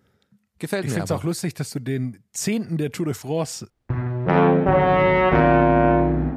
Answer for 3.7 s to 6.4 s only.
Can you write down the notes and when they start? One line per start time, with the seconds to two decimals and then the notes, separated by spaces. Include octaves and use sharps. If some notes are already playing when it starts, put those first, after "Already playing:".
3.90 B2
4.27 F2 D#3 F#3 C4
4.66 D#1 G#1 D3 F#3
5.32 B1 A#2 D#3 C4